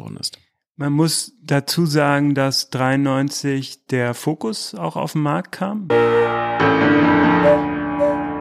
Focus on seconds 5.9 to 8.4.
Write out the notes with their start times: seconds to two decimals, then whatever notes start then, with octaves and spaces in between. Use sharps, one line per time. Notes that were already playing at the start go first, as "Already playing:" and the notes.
Already playing: A#1 A#2 A#4
6.60 A1 A2
6.81 G1 G2
7.02 F2
7.23 F2
7.43 D2 D3 D5
8.00 D5